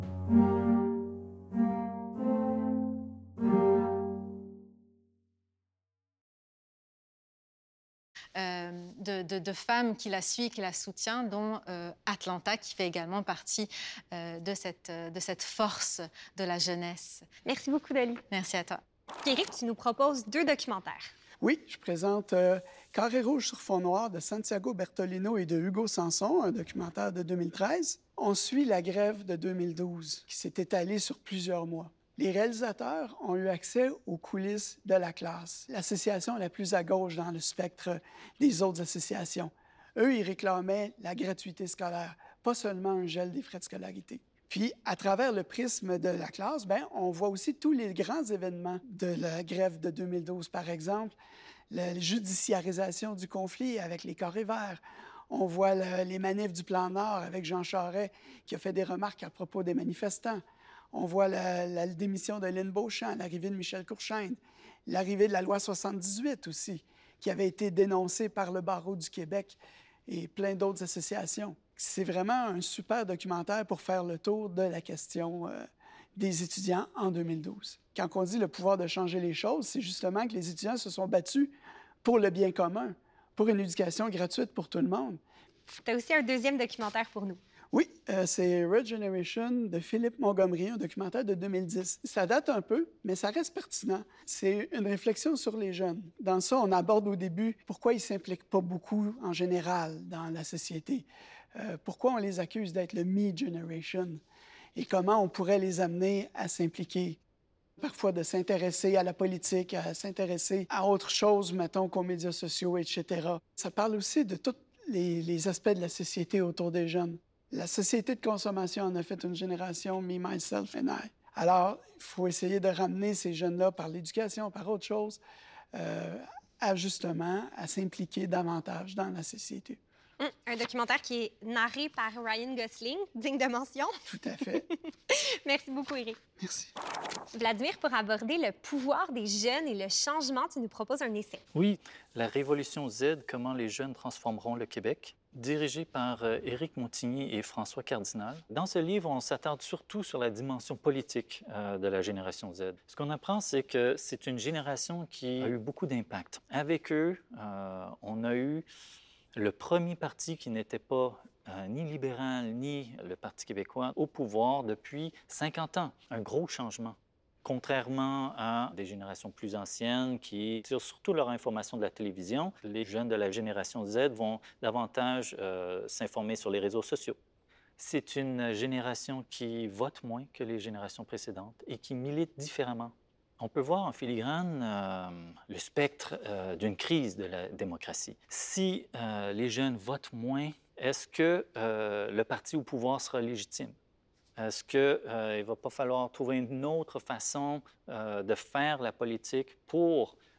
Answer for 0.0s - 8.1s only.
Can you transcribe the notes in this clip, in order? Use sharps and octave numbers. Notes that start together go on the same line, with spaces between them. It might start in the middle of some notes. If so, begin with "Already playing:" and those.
Already playing: F#2
G3 A#3
F#2
G3 A#3
F#2 A3 C4
F#2 G3 A#3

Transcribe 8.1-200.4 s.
euh, de, de, de, femmes qui la suit, qui la soutient, dont euh, Atlanta, qui fait également partie euh, de, cette, de cette force de la jeunesse. Merci beaucoup, Dali. Merci à toi. Éric, tu nous proposes deux documentaires. Oui, je présente euh, Carré rouge sur fond noir de Santiago Bertolino et de Hugo Sanson, un documentaire de 2013. On suit la grève de 2012 qui s'est étalée sur plusieurs mois. Les réalisateurs ont eu accès aux coulisses de la classe, l'association la plus à gauche dans le spectre des autres associations. Eux, ils réclamaient la gratuité scolaire, pas seulement un gel des frais de scolarité. Puis, à travers le prisme de la classe, ben, on voit aussi tous les grands événements de la grève de 2012. Par exemple, la judiciarisation du conflit avec les carrés verts. On voit le, les manifs du plan Nord avec Jean Charest qui a fait des remarques à propos des manifestants. On voit la, la démission de Lynn Beauchamp, l'arrivée de Michel Courchaine, l'arrivée de la loi 78 aussi, qui avait été dénoncée par le barreau du Québec et plein d'autres associations c'est vraiment un super documentaire pour faire le tour de la question euh, des étudiants en 2012. Quand on dit le pouvoir de changer les choses, c'est justement que les étudiants se sont battus pour le bien commun, pour une éducation gratuite pour tout le monde. Tu as aussi un deuxième documentaire pour nous. Oui, euh, c'est Regeneration de Philippe Montgomery, un documentaire de 2010. Ça date un peu, mais ça reste pertinent. C'est une réflexion sur les jeunes. Dans ça, on aborde au début pourquoi ils ne s'impliquent pas beaucoup en général dans la société. Euh, pourquoi on les accuse d'être le Me Generation et comment on pourrait les amener à s'impliquer. Parfois de s'intéresser à la politique, à s'intéresser à autre chose, mettons, qu'aux médias sociaux, etc. Ça parle aussi de tous les, les, aspects de la société autour des jeunes. La société de consommation en a fait une génération, me, myself and I. Alors, il faut essayer de ramener ces jeunes-là par l'éducation, par autre chose, euh, à justement à s'impliquer davantage dans la société. Hum, un documentaire qui est narré par Ryan Gosling, digne de mention. Tout à fait. Merci beaucoup, Eric. Merci. Vladimir, pour aborder le pouvoir des jeunes et le changement, tu nous proposes un essai. Oui, La Révolution Z, comment les jeunes transformeront le Québec, dirigé par euh, Éric Montigny et François Cardinal. Dans ce livre, on s'attarde surtout sur la dimension politique euh, de la génération Z. Ce qu'on apprend, c'est que c'est une génération qui a eu beaucoup d'impact. Avec eux, euh, on a eu le premier parti qui n'était pas ni libéral ni le Parti québécois au pouvoir depuis 50 ans. Un gros changement. Contrairement à des générations plus anciennes qui tirent surtout leur information de la télévision, les jeunes de la génération Z vont davantage euh, s'informer sur les réseaux sociaux. C'est une génération qui vote moins que les générations précédentes et qui milite différemment on peut voir en filigrane euh, le spectre euh, d'une crise de la démocratie. Si les jeunes votent moins, est-ce que le parti au pouvoir sera légitime? Est-ce qu'il ne va pas falloir trouver une autre façon de faire la politique pour